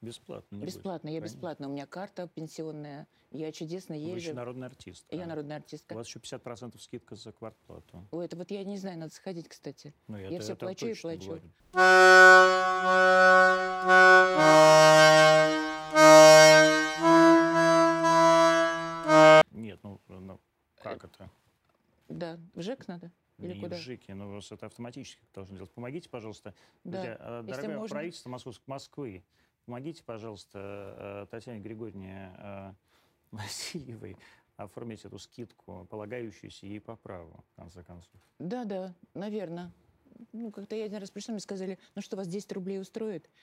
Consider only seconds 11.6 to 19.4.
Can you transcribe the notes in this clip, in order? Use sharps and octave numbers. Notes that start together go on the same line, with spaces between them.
F#3 F#4
F#3 F#4
F#3 F#4
D#3 D#4
D#3 D#4
E3 E4
E3 E4
E3 E4
D#3 D#4